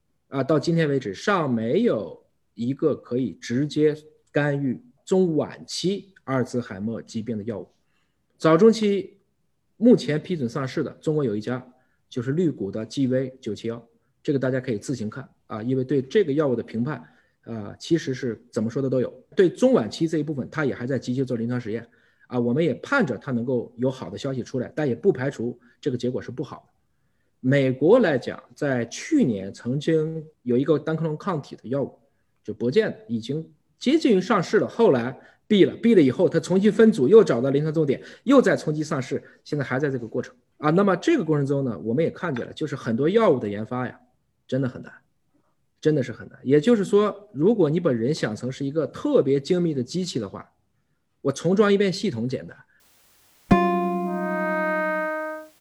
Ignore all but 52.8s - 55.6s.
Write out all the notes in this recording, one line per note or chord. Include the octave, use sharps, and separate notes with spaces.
F#3 G3 C#4 F4
D#4